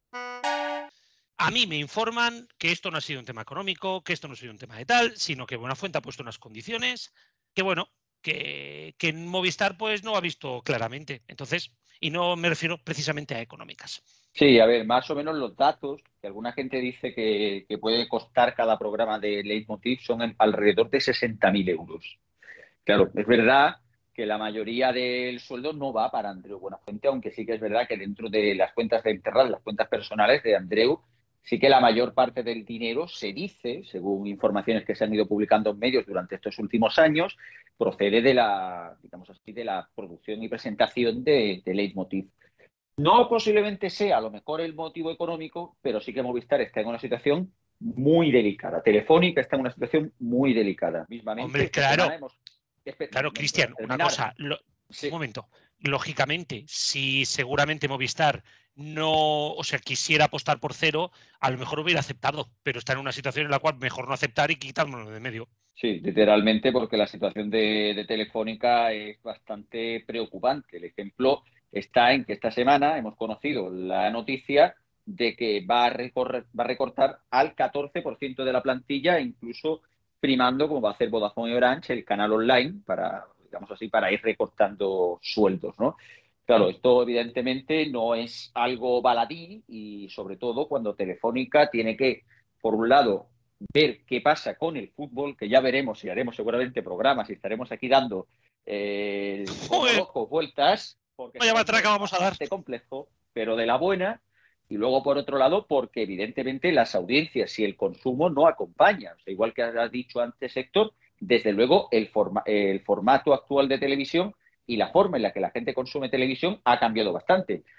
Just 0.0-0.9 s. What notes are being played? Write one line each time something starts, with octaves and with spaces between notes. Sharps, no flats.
B3
D4 F#5 G#5 A#5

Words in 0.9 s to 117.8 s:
A mí me informan que esto no ha sido un tema económico, que esto no ha sido un tema de tal, sino que Buenafuente ha puesto unas condiciones que, bueno, que, que en Movistar pues no ha visto claramente. Entonces, y no me refiero precisamente a económicas. Sí, a ver, más o menos los datos que alguna gente dice que, puede costar cada programa de Leitmotiv son alrededor de 60.000 euros. Claro, es verdad que la mayoría del sueldo no va para Andreu Buenafuente, aunque sí que es verdad que dentro de las cuentas de enterrar, las cuentas personales de Andreu, sí que la mayor parte del dinero se dice, según informaciones que se han ido publicando en medios durante estos últimos años, procede de la, digamos así, de la producción y presentación de, de Leitmotiv. No posiblemente sea a lo mejor el motivo económico, pero sí que Movistar está en una situación muy delicada. Telefónica está en una situación muy delicada. Mismamente, Hombre, claro. claro, Cristian, una cosa. Un momento. Lógicamente, si seguramente Movistar no, o sea, quisiera apostar por cero, a lo mejor hubiera aceptado, pero está en una situación en la cual mejor no aceptar y quitármelo de medio. Sí, literalmente, porque la situación de, Telefónica es bastante preocupante. El ejemplo está en que esta semana hemos conocido la noticia de que va a, recorrer, va a recortar al 14% de la plantilla, incluso primando, como va a hacer Vodafone y Orange, el canal online para, digamos así, para ir recortando sueldos, ¿no? Claro, esto evidentemente no es algo baladí y sobre todo cuando Telefónica tiene que, por un lado, ver qué pasa con el fútbol, que ya veremos y haremos seguramente programas y estaremos aquí dando eh, vueltas, porque Vaya matraca vamos a dar. complejo, pero de la buena, y luego por otro lado, porque evidentemente las audiencias y el consumo no acompañan. O sea, igual que has dicho antes, Héctor, desde luego el, formato actual de televisión y la forma en la que la gente consume televisión ha cambiado bastante.